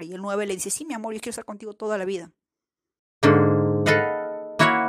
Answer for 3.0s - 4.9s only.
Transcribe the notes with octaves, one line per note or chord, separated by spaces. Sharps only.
G#2 D3 A#3
A4 B4 D#5 F5 F#5
A#3 E4 F#4 C#5 E5 F#5